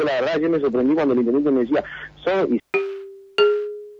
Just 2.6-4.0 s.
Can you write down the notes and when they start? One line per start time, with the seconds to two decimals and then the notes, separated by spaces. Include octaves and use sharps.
2.74 G4
3.38 G#4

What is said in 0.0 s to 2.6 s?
la verdad, yo me sorprendí cuando el intendente me decía, son, y